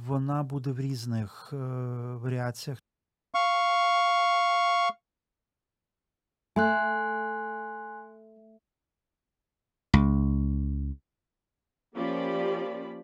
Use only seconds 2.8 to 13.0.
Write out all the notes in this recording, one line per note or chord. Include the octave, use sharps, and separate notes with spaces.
F5 C#6
A3 G#5 C6 F#6
C#2
F3 A#3 C#4 G4 D5 B5